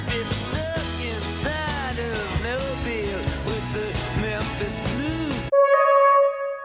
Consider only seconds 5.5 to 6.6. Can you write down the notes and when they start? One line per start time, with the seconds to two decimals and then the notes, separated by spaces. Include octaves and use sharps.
5.52 C#5
5.63 C#5
5.74 D#5
5.84 C#5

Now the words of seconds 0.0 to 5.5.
be stuck inside of Mobile with the Memphis Blues